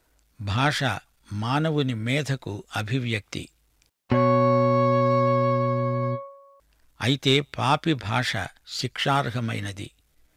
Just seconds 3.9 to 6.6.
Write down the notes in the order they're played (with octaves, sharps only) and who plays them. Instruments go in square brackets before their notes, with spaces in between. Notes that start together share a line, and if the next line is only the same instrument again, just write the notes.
[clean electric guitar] B2 [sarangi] C#5